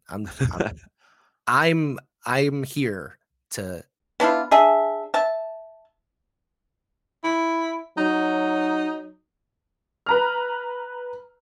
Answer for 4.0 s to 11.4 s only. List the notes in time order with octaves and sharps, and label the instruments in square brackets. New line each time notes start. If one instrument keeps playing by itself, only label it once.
[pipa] B3 D4 E4 F4
D4 G#4 E5
E5 A5
[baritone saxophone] E4
[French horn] F#3 [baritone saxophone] D#4
[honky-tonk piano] B4 A#5 F6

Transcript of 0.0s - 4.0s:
I'm I'm I'm, I'm here to